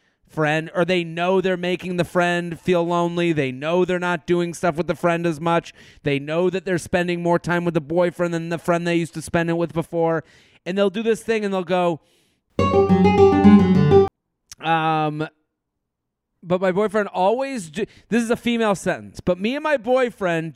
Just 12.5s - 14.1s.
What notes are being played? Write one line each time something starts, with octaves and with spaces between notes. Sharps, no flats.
C#5
G4
F#3
G#4
G4
D4
G#3
F#3
D3
G4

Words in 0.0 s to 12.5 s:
friend or they know they're making the friend feel lonely. They know they're not doing stuff with the friend as much. They know that they're spending more time with the boyfriend than the friend they used to spend it with before. And they'll do this thing and they'll go